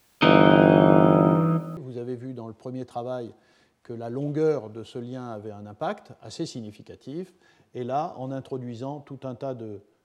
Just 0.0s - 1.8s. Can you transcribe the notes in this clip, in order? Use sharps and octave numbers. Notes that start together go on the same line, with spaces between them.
G1 E3 D#4